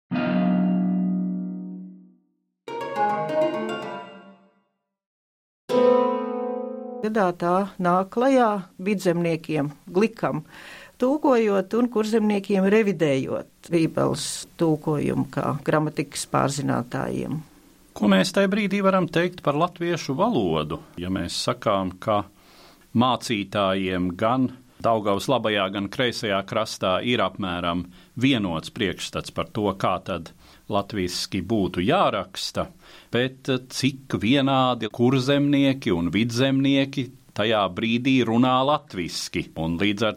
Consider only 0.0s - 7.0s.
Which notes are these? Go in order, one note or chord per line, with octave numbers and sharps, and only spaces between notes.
F#3 B3 D4 E4 D#5 F5
A#4
C#5
G#3
D#3
D#4
F4
A3
F5
G3
A3 B3 C4